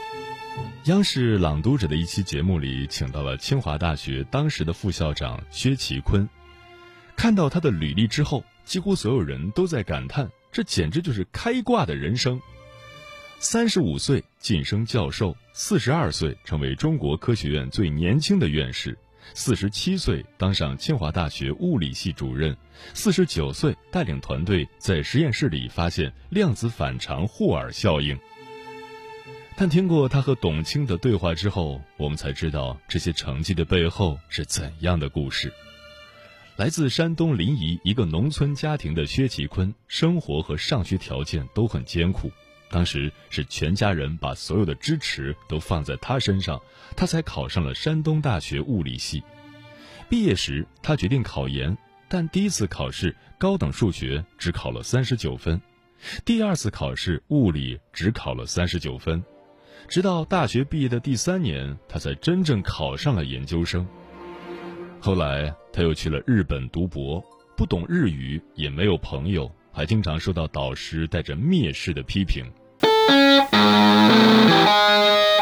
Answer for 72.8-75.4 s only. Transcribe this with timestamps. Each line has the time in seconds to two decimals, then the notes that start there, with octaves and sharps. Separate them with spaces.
72.84 A4
73.08 C#4
73.53 G#2
74.09 B2 A3
74.48 E3 G4
74.67 D#5 G#5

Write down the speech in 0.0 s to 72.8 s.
央视《朗读者》的一期节目里，请到了清华大学当时的副校长薛其坤。看到他的履历之后，几乎所有人都在感叹：这简直就是开挂的人生！三十五岁晋升教授，四十二岁成为中国科学院最年轻的院士。四十七岁当上清华大学物理系主任，四十九岁带领团队在实验室里发现量子反常霍尔效应。但听过他和董卿的对话之后，我们才知道这些成绩的背后是怎样的故事。来自山东临沂一个农村家庭的薛其坤，生活和上学条件都很艰苦。当时是全家人把所有的支持都放在他身上，他才考上了山东大学物理系。毕业时，他决定考研，但第一次考试高等数学只考了三十九分，第二次考试物理只考了三十九分，直到大学毕业的第三年，他才真正考上了研究生。后来他又去了日本读博，不懂日语，也没有朋友，还经常受到导师带着蔑视的批评。